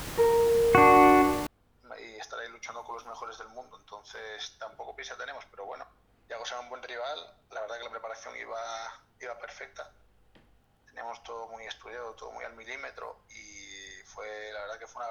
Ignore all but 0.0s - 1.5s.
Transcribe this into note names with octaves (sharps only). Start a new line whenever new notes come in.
A#4
D4 F#4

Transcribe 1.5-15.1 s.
y estar ahí luchando con los mejores del mundo. Entonces, tampoco prisa tenemos, pero bueno, ya era un buen rival, la verdad que la preparación iba, iba perfecta. Teníamos todo muy estudiado, todo muy al milímetro y fue, la verdad que fue una